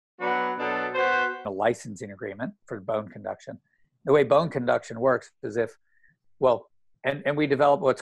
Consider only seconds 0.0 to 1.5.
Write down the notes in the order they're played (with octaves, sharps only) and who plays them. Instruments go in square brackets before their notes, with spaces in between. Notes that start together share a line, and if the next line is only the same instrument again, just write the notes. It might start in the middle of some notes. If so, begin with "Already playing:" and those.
[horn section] F#3 B3 D4 F#4 B4
B2 F#3 B3 D4 A4
B3 F#4 C5